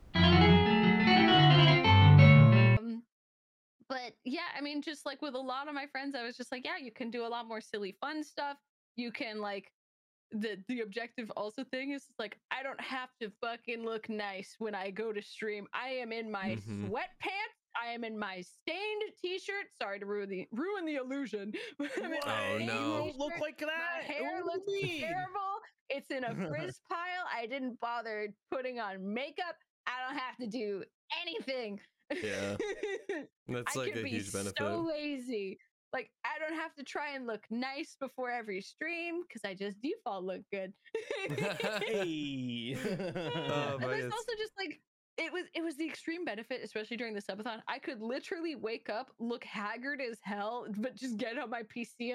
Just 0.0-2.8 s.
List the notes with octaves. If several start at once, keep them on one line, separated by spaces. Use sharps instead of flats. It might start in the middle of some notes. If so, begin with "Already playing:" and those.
F2 E4
F4
E3 F#4
G#4
F#3
A3
F#3
A3
F#4
E4 G4
F#4
D3
F#4
C4 F4
E4
C4 F4
G2 A4
D3
A3 C#5
A#2
G3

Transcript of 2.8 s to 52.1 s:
um but yeah i mean just like with a lot of my friends i was just like yeah you can do a lot more silly fun stuff you can like the the objective also thing is like i don't have to fucking look nice when i go to stream i am in my Mhm. sweatpants I am in my stained t-shirt. Sorry to ruin the ruin the illusion. I'm in my Oh, no. You look like that. My hair What looks do you mean? terrible. It's in a frizz pile. I didn't bother putting on makeup. I don't have to do anything. Yeah. That's like a huge benefit. so lazy. Like I don't have to try and look nice before every stream because I just default look good. Hey. Oh, there's also just like it was it was the extreme benefit, especially during the subathon. I could literally wake up, look haggard as hell, but just get on my PC